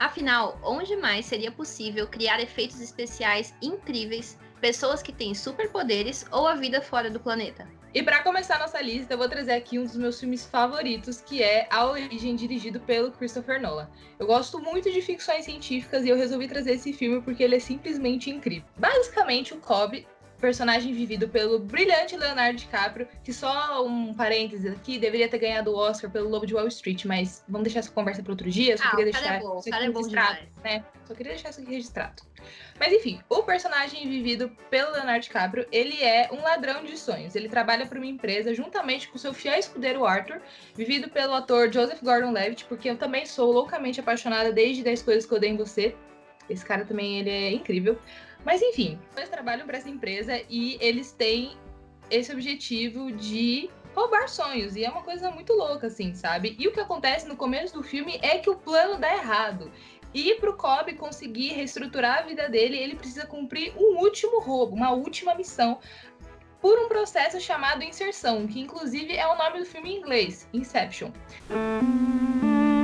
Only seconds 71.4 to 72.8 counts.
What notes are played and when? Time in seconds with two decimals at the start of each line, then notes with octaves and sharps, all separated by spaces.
71.51 A3
71.81 B3 C4
72.42 A3 D4